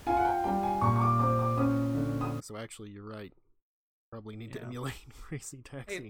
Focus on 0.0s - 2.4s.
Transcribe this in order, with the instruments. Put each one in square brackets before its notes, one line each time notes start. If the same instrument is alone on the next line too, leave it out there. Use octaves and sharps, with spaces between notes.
[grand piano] F4 [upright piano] G#5
[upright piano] F#5
G5
[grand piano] G3 [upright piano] G5
[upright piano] G#5
[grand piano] A#2 [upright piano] C#6
[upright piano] C#6
D6
[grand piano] C4 [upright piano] D6
[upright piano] D6
[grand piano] C#4 [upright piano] D#6
[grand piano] D3
[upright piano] D#6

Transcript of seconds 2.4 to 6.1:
So actually, you're right. Probably need to emulate Crazy Taxi.